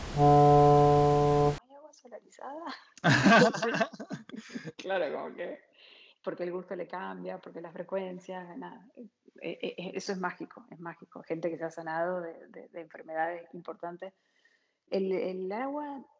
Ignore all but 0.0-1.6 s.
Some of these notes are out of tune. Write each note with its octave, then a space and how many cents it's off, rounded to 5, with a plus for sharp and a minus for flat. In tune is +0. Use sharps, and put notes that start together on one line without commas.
D3 -15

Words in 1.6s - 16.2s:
hay agua solarizada. claro, como que porque el gusto le cambia, porque la frecuencia, nada. Eh, eso es mágico, es mágico. Gente que se ha sanado de, de, enfermedades importantes. El, agua,